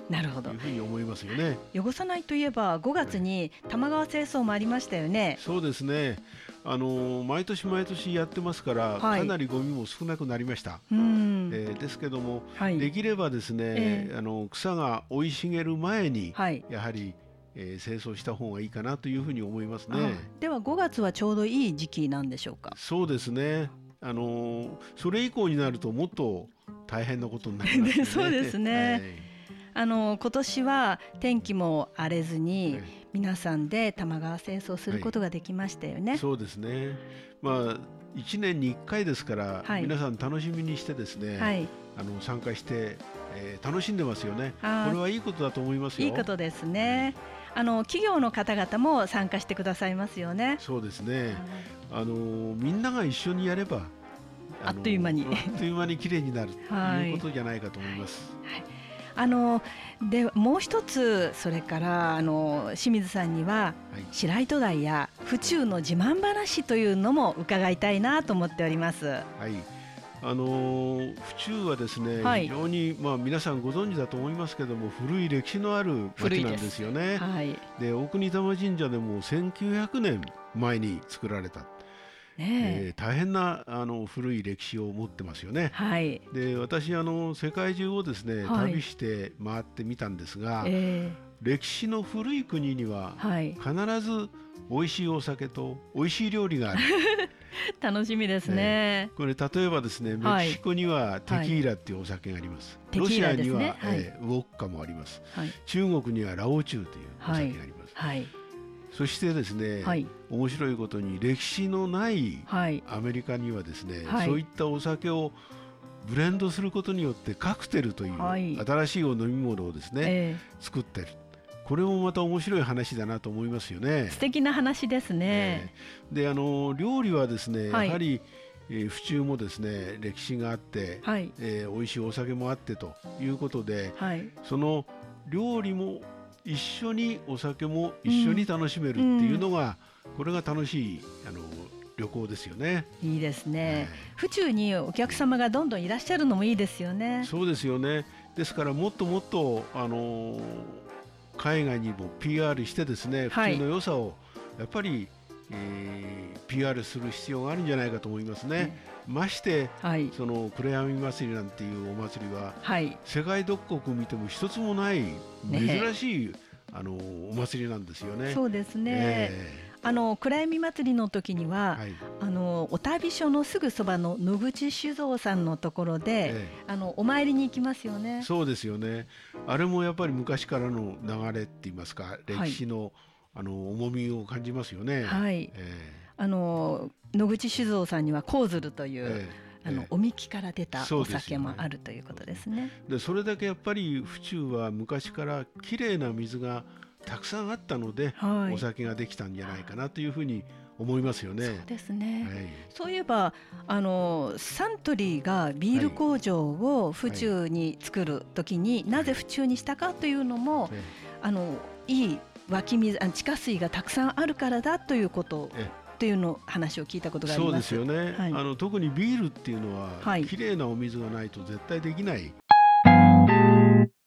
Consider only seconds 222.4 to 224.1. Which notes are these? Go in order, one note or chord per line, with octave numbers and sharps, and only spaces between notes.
G#5
G2 F3 B3 F5 G#5
A#2 G#3 G4 A5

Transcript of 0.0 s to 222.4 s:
なるほど。いうふうに思いますよね。汚さないといえば5月に玉川清掃もありましたよね、そうですね。あの毎年毎年やってますから、はい、かなりゴミも少なくなりました、うん、えー、ですけども、はい、できればですね、えー、あの草が生い茂る前に、はい、やはりえー、清掃した方がいいかなというふうに思いますね。では5月はちょうどいい時期なんでしょうか？そうですね。あのー、それ以降になるともっと大変なことになりますね。そうですね。はい、あの今年は天気も荒れずに、皆さんで玉川清掃することができましたよね。はい、そうですね。まあ一年に一回ですから、はい、皆さん楽しみにしてですね、はい、あの参加して、えー、楽しんでますよね。これはいいことだと思いますいいことですね。あの企業の方々も参加してくださいますよね。そうですね。あのみんなが一緒にやればあっという間にあっという間に綺麗になるという ことじゃないかと思います。はい、あのでもう一つそれからあの清水さんには、はい、白糸台や府中の自慢話というのも伺いたいなと思っております。はいあの府中はですね、はい、非常にまあ皆さんご存知だと思いますけども古い歴史のある町なんですよね。はい、で大国玉神社でも1900年 前に作られた。ね。えー、大変なあの古い歴史を持ってますよね。はい、で私あの世界中をですね、はい、旅して回ってみたんですが、えー、歴史の古い国には必ず美味しいお酒と美味しい料理がある。楽しみですね、えー、これ例えばですねメキシコにはテキーラっていうお酒があります、ロシアには、ね、えー、ウォッカもあります、中国にはラオチュウというお酒があります、そしてですね、はい、面白いことに歴史のないアメリカにはですね、はい、そういったお酒をブレンドすることによってカクテルという新しいお飲み物をですね、えー、作ってる。これもまた面白い話だなと思いますよね。素敵な話ですね。えー、で、あの料理はですね、やはり、えー、府中もですね歴史があって、はい、えー、美味しいお酒もあってということで、はい、その料理も一緒にお酒も一緒に楽しめるっていうのが、うん、これが楽しいあの旅行ですよね。いいですね、府中にお客様がどんどんいらっしゃるのもいいですよね。そうですよね。ですからもっともっとあの 海外にも PR してですね、府中の良さを やっぱり えー、PR する必要があるんじゃないかと思いますね。うん、まして、はい、その暗闇祭りなんていうお祭りは、はい、世界どこ見ても一つもない珍しい、ね、あのお祭りなんですよね。そうですね。えーあの暗闇祭りの時には、はい、あのお旅所のすぐそばの野口酒造さんのところで、ええ、あのお参りに行きますよね。そうですよね。あれもやっぱり昔からの流れって言いますか、歴史の、はいあの重みを感じますよね。はい。えー、あの野口酒造さんにはコウズルという、えー、あの、えー、おみきから出たお酒もあるということですね。でそれだけやっぱり府中は昔から綺麗な水がたくさんあったので、はい、お酒ができたんじゃないかなというふうに思いますよね。そうですね。はい、そういえばあのサントリーがビール工場を府中に作るときに、はい、なぜ府中にしたかというのも、あのいい湧き水地下水がたくさんあるからだということというの話を聞いたことがあります。そうですよね。はい、あの特にビールっていうのは、はい、綺麗なお水がないと絶対できない。